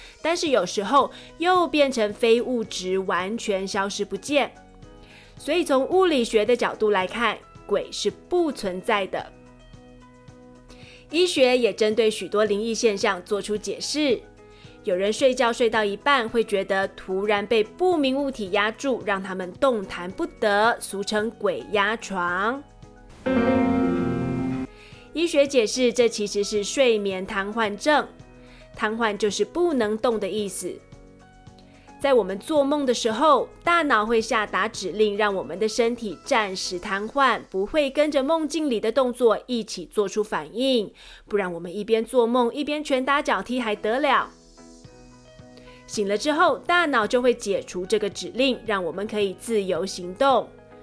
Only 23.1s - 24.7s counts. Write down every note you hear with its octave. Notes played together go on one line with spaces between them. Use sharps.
F#2 C4
A#3
F#2 C4
F#2
F3
C3
C3
C3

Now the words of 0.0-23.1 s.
但是有时候又变成非物质，完全消失不见。所以从物理学的角度来看，鬼是不存在的。医学也针对许多灵异现象做出解释。有人睡觉睡到一半，会觉得突然被不明物体压住，让他们动弹不得，俗称“鬼压床”。